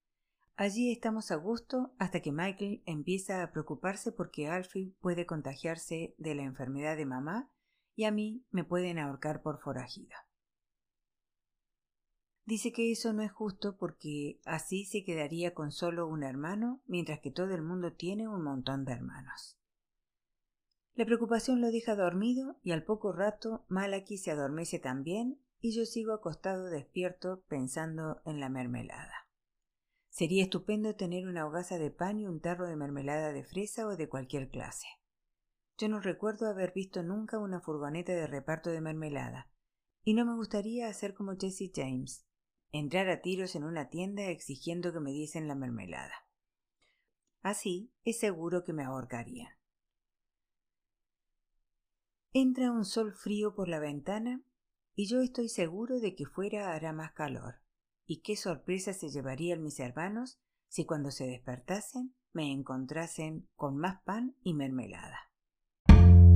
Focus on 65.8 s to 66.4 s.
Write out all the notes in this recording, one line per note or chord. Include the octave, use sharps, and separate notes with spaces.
F2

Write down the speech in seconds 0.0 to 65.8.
Allí estamos a gusto hasta que Michael empieza a preocuparse porque Alfie puede contagiarse de la enfermedad de mamá y a mí me pueden ahorcar por forajida. Dice que eso no es justo porque así se quedaría con solo un hermano, mientras que todo el mundo tiene un montón de hermanos. La preocupación lo deja dormido y al poco rato Malaki se adormece también y yo sigo acostado despierto pensando en la mermelada. Sería estupendo tener una hogaza de pan y un tarro de mermelada de fresa o de cualquier clase. Yo no recuerdo haber visto nunca una furgoneta de reparto de mermelada, y no me gustaría hacer como Jesse James, entrar a tiros en una tienda exigiendo que me diesen la mermelada. Así es seguro que me ahorcarían. Entra un sol frío por la ventana y yo estoy seguro de que fuera hará más calor y qué sorpresa se llevarían mis hermanos si cuando se despertasen me encontrasen con más pan y mermelada.